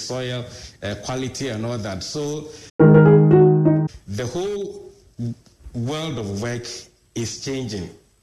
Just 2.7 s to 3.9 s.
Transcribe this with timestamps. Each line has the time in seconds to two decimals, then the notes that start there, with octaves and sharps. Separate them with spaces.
2.79 D#3 G#3 A#4
2.94 A#4
3.06 G#4
3.31 F#4
3.65 D#4